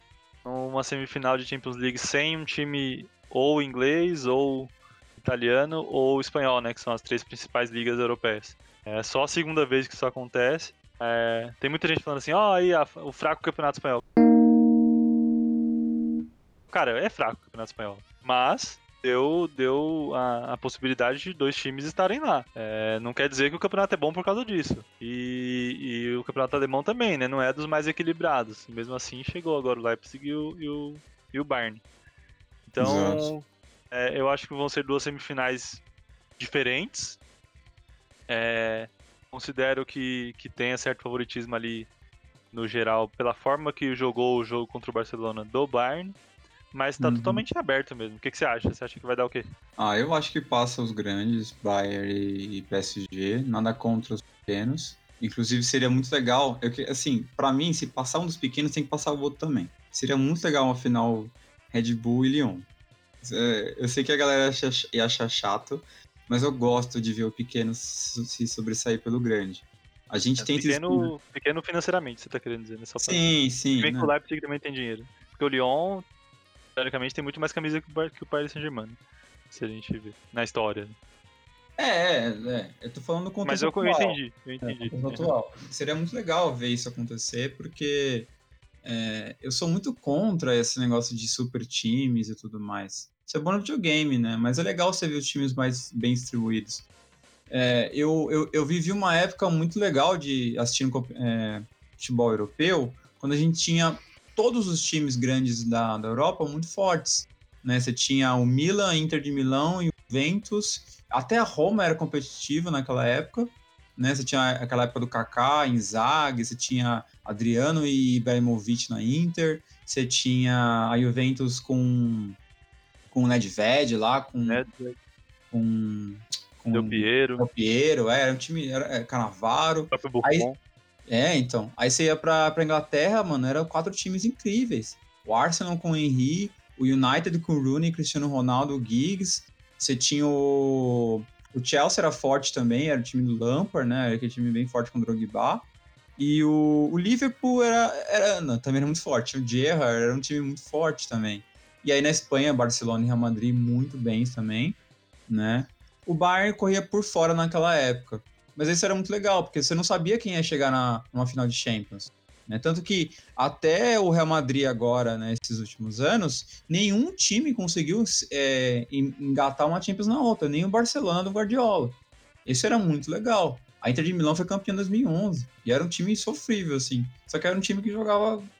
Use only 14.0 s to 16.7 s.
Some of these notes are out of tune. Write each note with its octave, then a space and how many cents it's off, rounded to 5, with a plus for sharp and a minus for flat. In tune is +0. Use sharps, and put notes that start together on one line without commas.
A#3 +0 D#4 +0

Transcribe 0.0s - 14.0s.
uma semifinal de Champions League sem um time ou inglês, ou italiano, ou espanhol, né? Que são as três principais ligas europeias. É só a segunda vez que isso acontece. É, tem muita gente falando assim, ó, oh, aí a, o fraco campeonato espanhol.